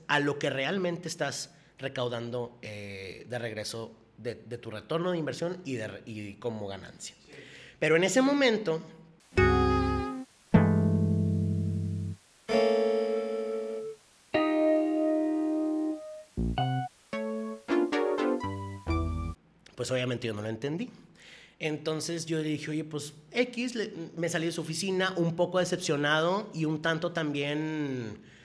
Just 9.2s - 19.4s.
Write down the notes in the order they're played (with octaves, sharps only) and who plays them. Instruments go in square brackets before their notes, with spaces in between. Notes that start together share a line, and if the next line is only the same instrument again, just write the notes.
[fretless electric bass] C#2 G2 [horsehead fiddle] C4 [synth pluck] F#4 [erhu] G#4
[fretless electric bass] G2 E3 G#3 A3
[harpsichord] A3 A#3 C#4 [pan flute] A4
[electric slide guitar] D#4 F4 G4 [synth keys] D#5
[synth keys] A#1
[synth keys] C3 [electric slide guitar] F#5
[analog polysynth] A3 C#5
A#3 B3 C#4 D4 E4 F4
D4 F#4 G#4 A#4 C#5 D5
B3 D4 F4 G4 A4 C5
G2 B5
G#1 E2 E3 D6